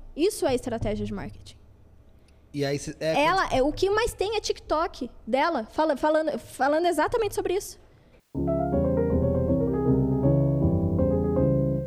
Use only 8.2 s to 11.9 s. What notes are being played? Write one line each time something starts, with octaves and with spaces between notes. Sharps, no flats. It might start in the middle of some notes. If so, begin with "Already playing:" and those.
C#2 C#3 F3
E5
F5
E2 C#3 G3 C#5
C5
A#4
E1 E2 C3 G3 C5
C#5
C5
C2 C3 E3 C#5
A#4
G4
G#4
C#2 C3 G3 A#4
G#4
G#4
C#2 C#3 E3 C#5
G1 F2 E3 G3
E2 C#3 G3 C5
G#4
G#4
C#2 C#3 E3 G3 C5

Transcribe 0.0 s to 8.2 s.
Isso é estratégia de marketing. E aí, cê- é, Ela, é, o que mais tem é TikTok dela, fala- falando, falando exatamente sobre isso.